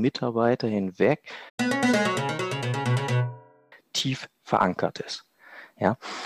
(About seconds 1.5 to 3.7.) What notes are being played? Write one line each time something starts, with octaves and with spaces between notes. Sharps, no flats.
B3
C#4
B3
G#3
F#3
C#3
D#3
F#3
C#3
B2
C#3
B2
C#3
B2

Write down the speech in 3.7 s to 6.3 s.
tief verankert ist. Ja,